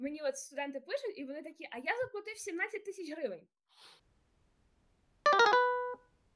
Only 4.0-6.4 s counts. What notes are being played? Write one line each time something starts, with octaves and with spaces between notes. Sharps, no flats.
D5
G4
A#4
G#4
B4